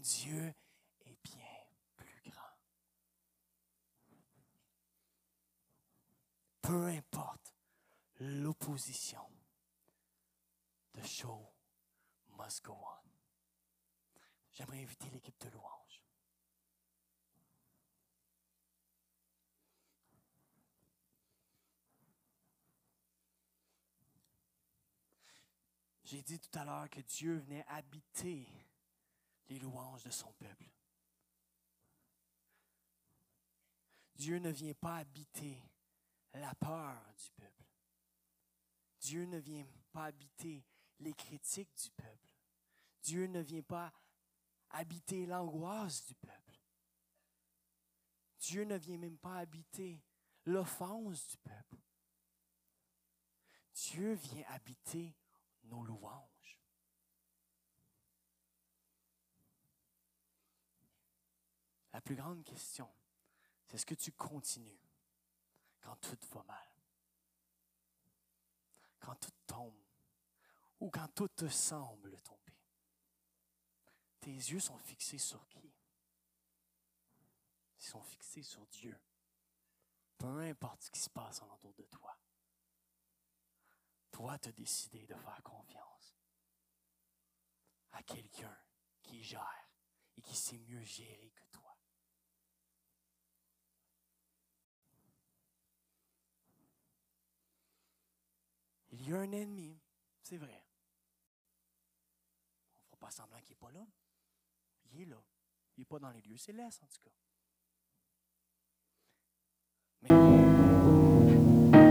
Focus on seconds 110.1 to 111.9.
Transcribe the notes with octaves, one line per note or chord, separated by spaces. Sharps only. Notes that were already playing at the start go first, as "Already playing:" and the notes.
Already playing: G#1 E3 E4
G#1
F#2
D#3
A#2
A#2
A#2 D#3 D#4